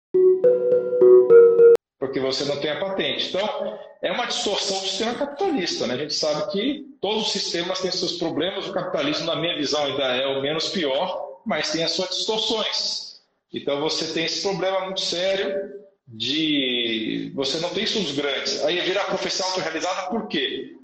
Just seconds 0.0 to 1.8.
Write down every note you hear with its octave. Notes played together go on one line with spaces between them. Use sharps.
F#4
B4
B4
F#4
A#4
A#4